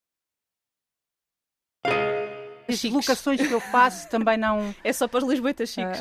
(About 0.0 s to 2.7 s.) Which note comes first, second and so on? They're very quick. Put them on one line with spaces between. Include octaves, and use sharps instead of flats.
F5 G#4 D#5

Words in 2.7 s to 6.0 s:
as locações que eu faço também não. É só para os Lisboetas chiques.